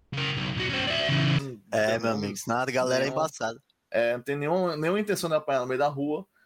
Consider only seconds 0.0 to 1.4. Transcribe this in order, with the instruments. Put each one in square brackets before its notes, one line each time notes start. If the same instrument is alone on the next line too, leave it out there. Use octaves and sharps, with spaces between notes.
[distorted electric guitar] C#3 A#4
B1
B1 F#4
C#4 C5
D5 E5
C#3 E3